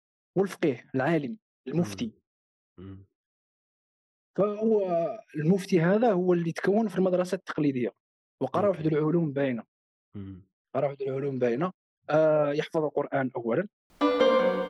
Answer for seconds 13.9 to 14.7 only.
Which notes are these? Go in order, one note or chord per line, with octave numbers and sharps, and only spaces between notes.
D4 B4
A#3 C5
F#3